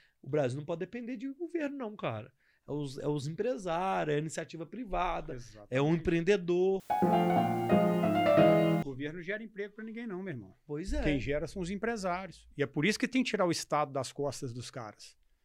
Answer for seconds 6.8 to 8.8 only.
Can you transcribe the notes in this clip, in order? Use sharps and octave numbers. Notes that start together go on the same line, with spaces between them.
F#5 G#5
F3 A3
F5 G5
F#5
A#2 F5 G5
F3 G#3 D#5 F5
G#2 E5
F5
D5 E5
E3 G#3 D#5 F5